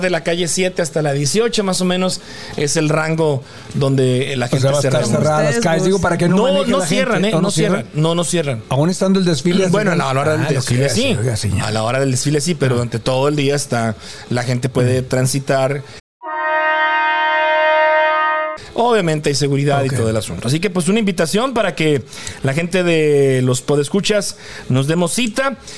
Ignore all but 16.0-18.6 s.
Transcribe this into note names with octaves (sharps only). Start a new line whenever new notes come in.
D#4 F4 D#5 A#5